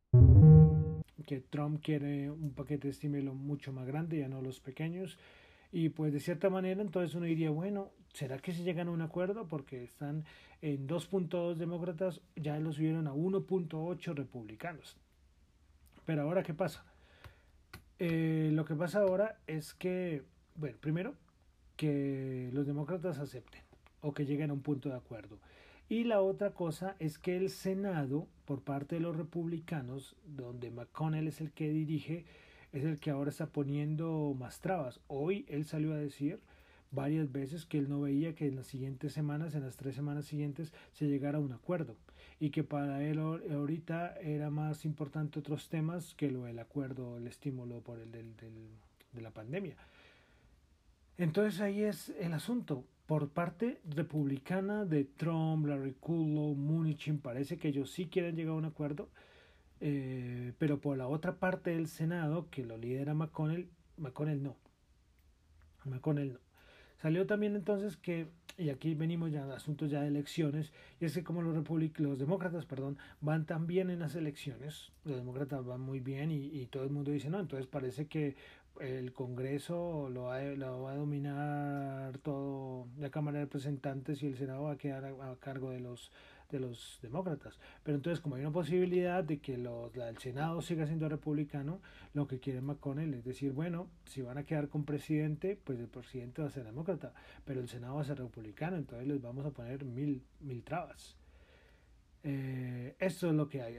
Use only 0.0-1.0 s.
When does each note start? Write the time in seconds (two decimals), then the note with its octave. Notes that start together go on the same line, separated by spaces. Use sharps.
0.13 B2
0.20 F2
0.27 E2
0.34 G2
0.42 D#3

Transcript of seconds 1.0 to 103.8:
que Trump quiere un paquete de estímulo mucho más grande, ya no los pequeños. Y pues de cierta manera entonces uno diría, bueno, ¿será que se llegan a un acuerdo? Porque están en 2.2 demócratas, ya lo subieron a 1.8 republicanos. Pero ahora, ¿qué pasa? Eh, lo que pasa ahora es que, bueno, primero, que los demócratas acepten o que lleguen a un punto de acuerdo. Y la otra cosa es que el Senado, por parte de los republicanos, donde McConnell es el que dirige, es el que ahora está poniendo más trabas. Hoy él salió a decir varias veces que él no veía que en las siguientes semanas, en las tres semanas siguientes, se llegara a un acuerdo y que para él ahorita era más importante otros temas que lo acuerdo, el estímulo por el del, de la pandemia. Entonces ahí es el asunto. Por parte republicana de Trump, Larry Kudlow, Munichin, parece que ellos sí quieren llegar a un acuerdo, eh, pero por la otra parte del Senado, que lo lidera McConnell, McConnell no. McConnell no. Salió también entonces que, y aquí venimos ya a asuntos ya de elecciones, y es que como los, los demócratas perdón, van tan bien en las elecciones, los demócratas van muy bien y, y todo el mundo dice, no, entonces parece que el Congreso lo va, lo va a dominar todo la Cámara de Representantes y el Senado va a quedar a cargo de los de los demócratas. Pero entonces, como hay una posibilidad de que los, el Senado siga siendo republicano, lo que quiere McConnell es decir, bueno, si van a quedar con presidente, pues el presidente va a ser demócrata, pero el Senado va a ser republicano, entonces les vamos a poner mil, mil trabas. Eh, esto es lo que hay.